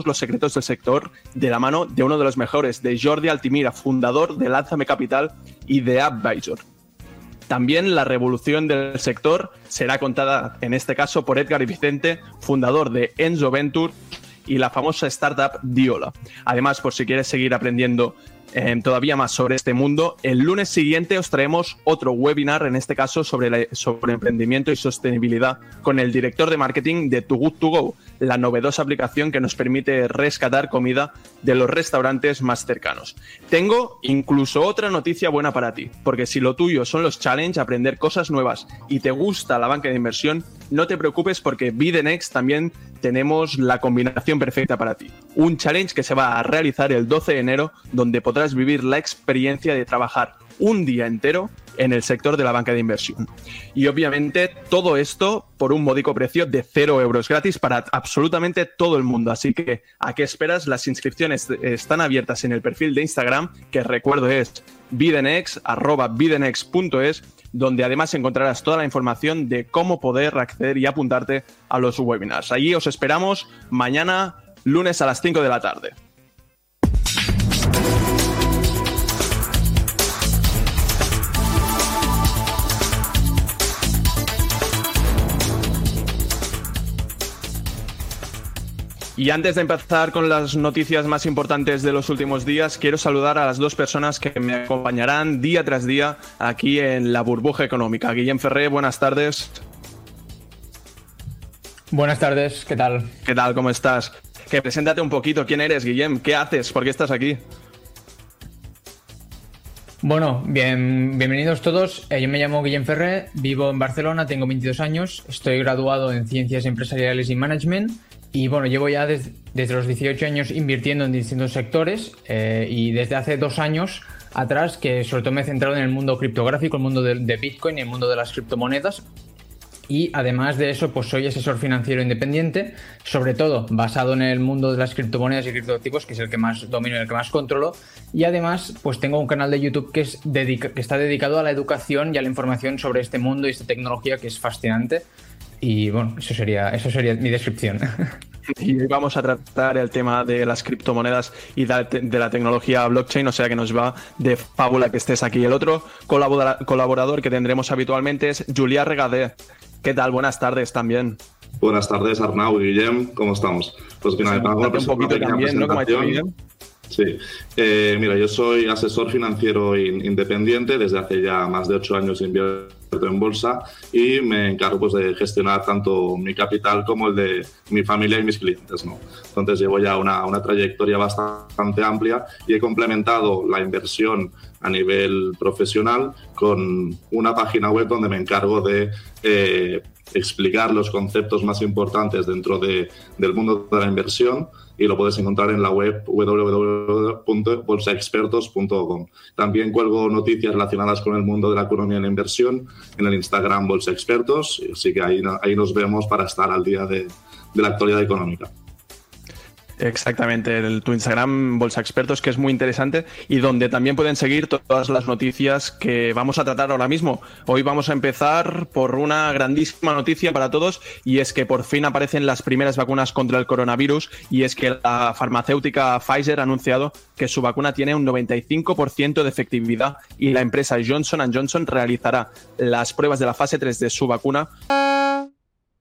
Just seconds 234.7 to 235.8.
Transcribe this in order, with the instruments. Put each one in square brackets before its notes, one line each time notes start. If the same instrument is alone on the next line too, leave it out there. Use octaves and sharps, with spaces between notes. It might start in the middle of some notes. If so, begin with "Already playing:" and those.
Already playing: [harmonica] C#4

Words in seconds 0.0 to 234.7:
los secretos del sector de la mano de uno de los mejores, de Jordi Altimira, fundador de Lánzame Capital y de Advisor. También la revolución del sector será contada, en este caso, por Edgar Vicente, fundador de Enzo Venture y la famosa startup Diola. Además, por si quieres seguir aprendiendo eh, todavía más sobre este mundo, el lunes siguiente os traemos otro webinar, en este caso sobre, sobre emprendimiento y sostenibilidad, con el director de marketing de Too Good To Go, la novedosa aplicación que nos permite rescatar comida de los restaurantes más cercanos. Tengo incluso otra noticia buena para ti, porque si lo tuyo son los challenge, aprender cosas nuevas y te gusta la banca de inversión, no te preocupes porque Bidenex también tenemos la combinación perfecta para ti. Un challenge que se va a realizar el 12 de enero, donde podrás vivir la experiencia de trabajar un día entero en el sector de la banca de inversión. Y obviamente todo esto por un módico precio de 0 euros gratis para absolutamente todo el mundo. Así que, ¿a qué esperas? Las inscripciones están abiertas en el perfil de Instagram, que recuerdo es bidenex, arroba bidenex.es, donde además encontrarás toda la información de cómo poder acceder y apuntarte a los webinars. Allí os esperamos mañana, lunes a las 5 de la tarde. Y antes de empezar con las noticias más importantes de los últimos días, quiero saludar a las dos personas que me acompañarán día tras día aquí en la burbuja económica. Guillem Ferré, buenas tardes. Buenas tardes, ¿qué tal? ¿Qué tal? ¿Cómo estás? Que preséntate un poquito, ¿quién eres, Guillem? ¿Qué haces? ¿Por qué estás aquí? Bueno, bien, bienvenidos todos. Eh, yo me llamo Guillem Ferré, vivo en Barcelona, tengo 22 años, estoy graduado en Ciencias Empresariales y Management y bueno, llevo ya desde, los 18 años invirtiendo en distintos sectores eh, y desde hace dos años atrás que sobre todo me he centrado en el mundo criptográfico, el mundo de, Bitcoin y el mundo de las criptomonedas. Y además de eso, pues soy asesor financiero independiente, sobre todo basado en el mundo de las criptomonedas y criptoactivos, que es el que más domino y el que más controlo. Y además, pues tengo un canal de YouTube que, es que está dedicado a la educación y a la información sobre este mundo y esta tecnología que es fascinante. Y bueno, eso sería, eso sería mi descripción. Y hoy vamos a tratar el tema de las criptomonedas y de la tecnología blockchain, o sea que nos va de fábula que estés aquí. El otro colaborador que tendremos habitualmente es Julia Regadé. ¿Qué tal? Buenas tardes también. Buenas tardes, Arnau y Guillem. ¿Cómo estamos? Pues finalmente, un poquito también, ¿no? Como Sí, eh, mira, yo soy asesor financiero independiente, desde hace ya más de ocho años invierto en bolsa y me encargo pues, de gestionar tanto mi capital como el de mi familia y mis clientes. ¿no? Entonces llevo ya una, una trayectoria bastante amplia y he complementado la inversión a nivel profesional con una página web donde me encargo de eh, explicar los conceptos más importantes dentro de, del mundo de la inversión y lo puedes encontrar en la web www.bolsaexpertos.com. También cuelgo noticias relacionadas con el mundo de la economía y la inversión en el Instagram Bolsa Expertos, así que ahí, ahí nos vemos para estar al día de, de la actualidad económica. Exactamente, el, tu Instagram Bolsa Expertos, que es muy interesante y donde también pueden seguir todas las noticias que vamos a tratar ahora mismo. Hoy vamos a empezar por una grandísima noticia para todos y es que por fin aparecen las primeras vacunas contra el coronavirus y es que la farmacéutica Pfizer ha anunciado que su vacuna tiene un 95% de efectividad y la empresa Johnson Johnson realizará las pruebas de la fase 3 de su vacuna